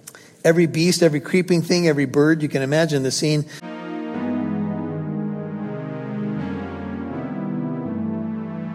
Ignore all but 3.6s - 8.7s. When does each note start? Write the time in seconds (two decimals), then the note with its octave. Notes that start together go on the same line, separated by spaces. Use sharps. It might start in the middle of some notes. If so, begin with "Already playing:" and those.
Already playing: F3 A#3 D#4
4.12 G2 E3 G#3 B3 D#4
4.87 G2 D#3 G#3
5.61 C3 D#3 G#3
6.35 F2 D3 G3 A#3 C#4
7.10 C3 D#3 G3 B3 E4
7.84 G2 E3 A3